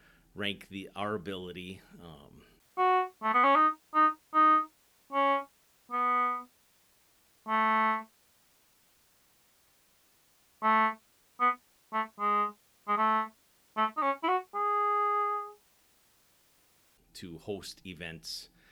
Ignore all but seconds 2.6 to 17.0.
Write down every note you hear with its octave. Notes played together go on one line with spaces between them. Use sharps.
F#4
A3
B3
C#4
D#4
D#4
D#4
C#4
B3
A3
A3
B3
A3
G#3
G#3
A3
A3
D#4
C#4
E4
F#4
G#4